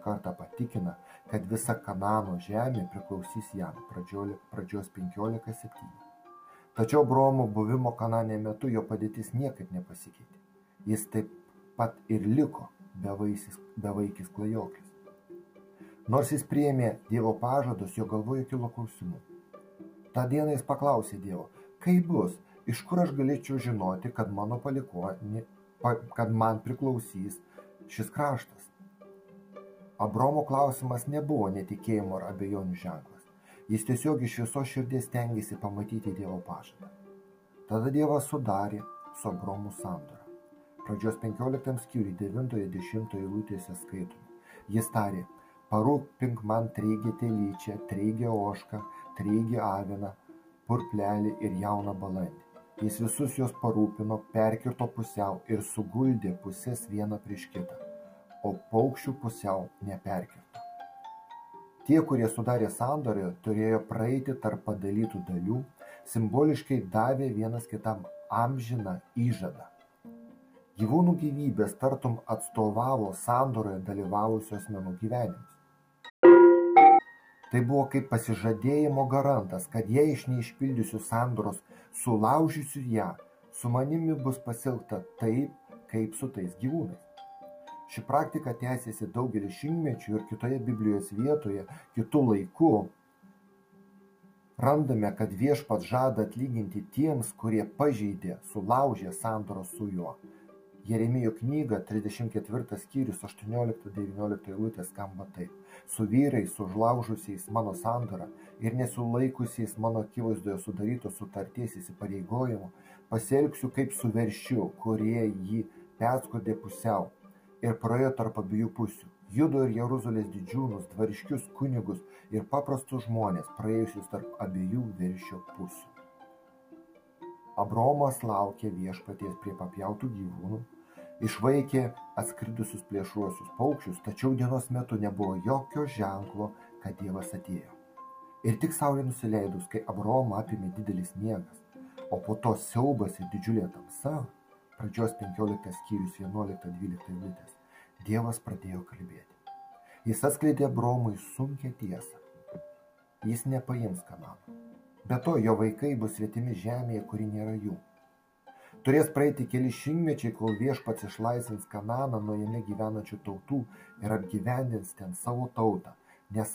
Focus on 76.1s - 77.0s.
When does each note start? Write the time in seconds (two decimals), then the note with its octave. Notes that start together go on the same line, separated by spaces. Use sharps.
76.23 F4 C5
76.76 D#4 A#4 G5